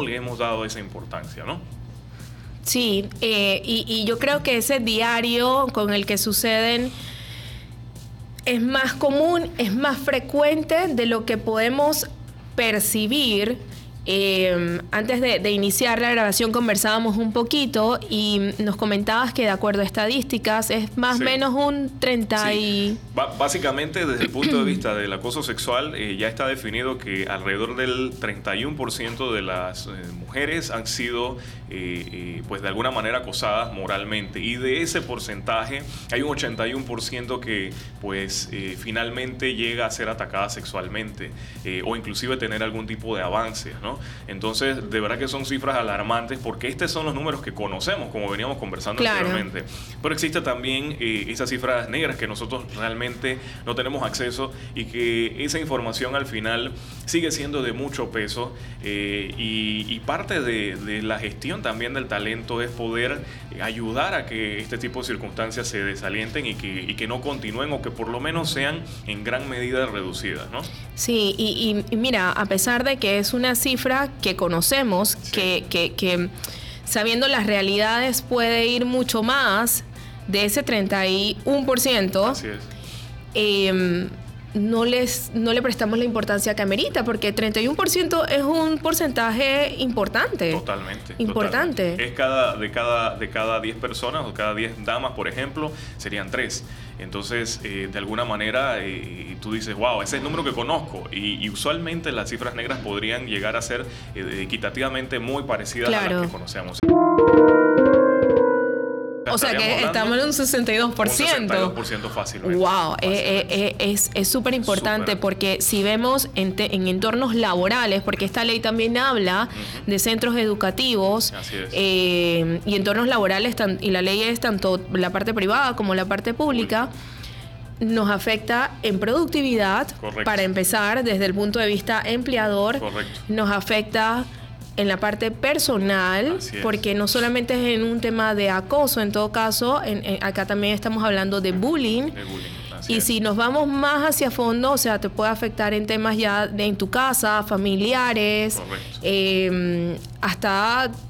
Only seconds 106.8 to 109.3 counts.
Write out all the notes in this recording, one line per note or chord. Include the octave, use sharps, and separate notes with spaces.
E4
D#4 F4
A#4
B4
D#4 A#4
B4
C4 C5
C#5
C5
C4 B4
A#4
B4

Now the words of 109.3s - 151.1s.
O sea, que estamos en un 62%. Un 62% fácilmente. Wow, es súper importante porque si vemos en, entornos laborales, porque esta ley también habla de centros educativos y entornos laborales, y la ley es tanto la parte privada como la parte pública nos afecta en productividad, para empezar, desde el punto de vista empleador, nos afecta en la parte personal, porque no solamente es en un tema de acoso, en todo caso, acá también estamos hablando de bullying. Y si nos vamos más hacia fondo, o sea, te puede afectar en temas ya de en tu casa, familiares, eh, hasta